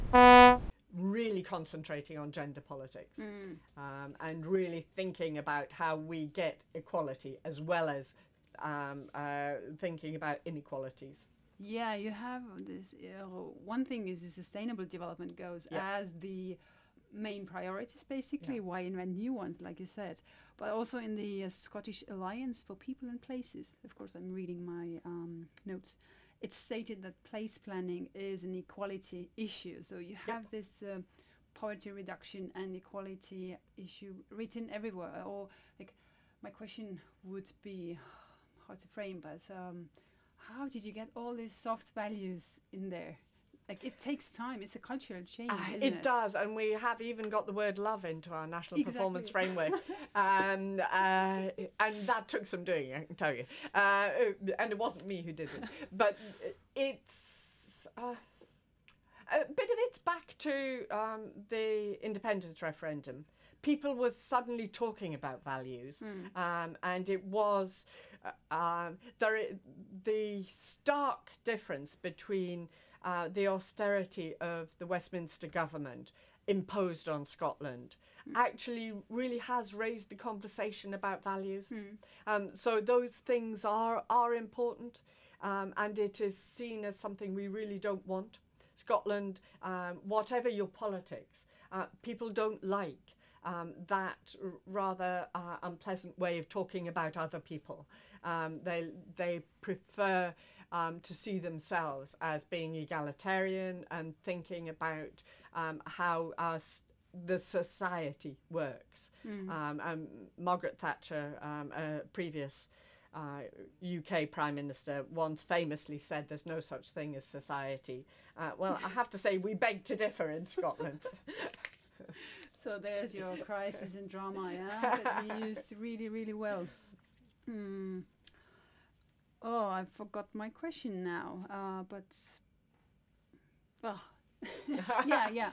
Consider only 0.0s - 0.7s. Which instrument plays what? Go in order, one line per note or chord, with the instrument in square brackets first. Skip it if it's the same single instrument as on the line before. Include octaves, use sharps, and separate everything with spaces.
[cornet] B3